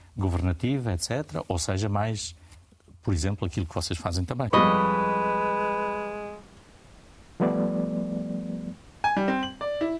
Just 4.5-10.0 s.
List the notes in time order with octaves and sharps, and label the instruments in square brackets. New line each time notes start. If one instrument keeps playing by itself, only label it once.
[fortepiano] F2 G3 B5 [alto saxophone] G#3 [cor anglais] B4 [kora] C#5 D#5
[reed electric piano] F3 G3 A3 B3 D5
[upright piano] G#5
G3
C4
F#7
D5
E4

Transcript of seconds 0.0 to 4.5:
governativa, etc., ou seja mais, por exemplo, aquilo que vocês fazem também.